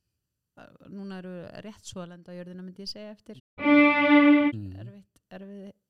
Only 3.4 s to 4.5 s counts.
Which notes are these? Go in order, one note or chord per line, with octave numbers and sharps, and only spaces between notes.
D4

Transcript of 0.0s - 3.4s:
núna eru rétt svo að lenda á jörðina myndi ég segja eftir.